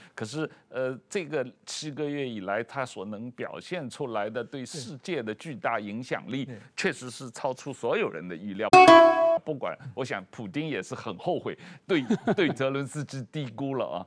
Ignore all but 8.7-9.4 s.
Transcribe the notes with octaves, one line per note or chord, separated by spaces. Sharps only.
F#4
E4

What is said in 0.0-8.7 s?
可是，呃，这个七个月以来，他所能表现出来的对世界的巨大影响力，确实是超出所有人的预料。